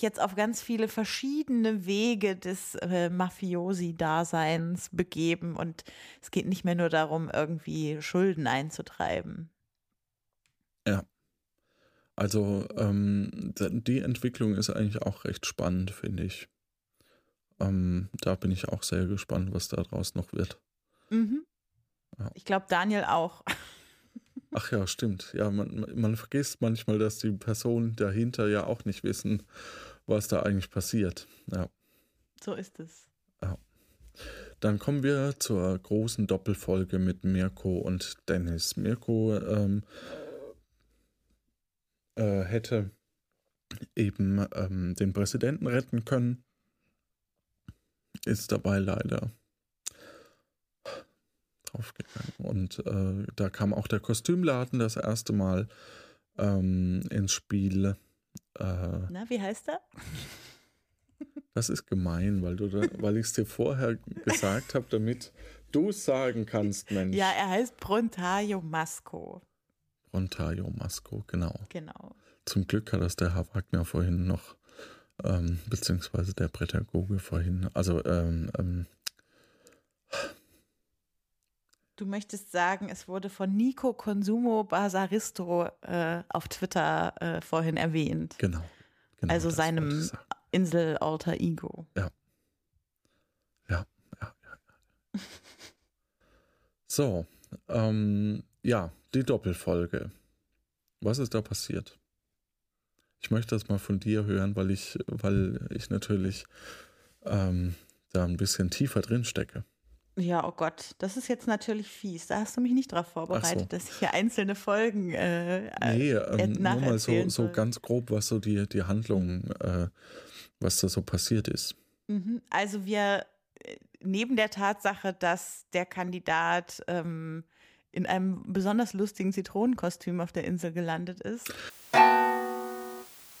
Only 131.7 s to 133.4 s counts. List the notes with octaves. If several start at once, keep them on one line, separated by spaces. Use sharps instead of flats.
A#3 B3 F#4 F5 G5 A5